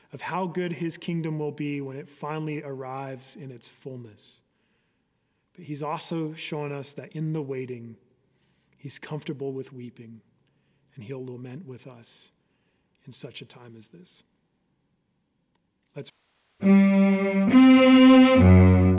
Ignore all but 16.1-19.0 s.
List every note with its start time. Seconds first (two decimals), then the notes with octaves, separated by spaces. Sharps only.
16.64 G3
17.52 C4
18.42 F#2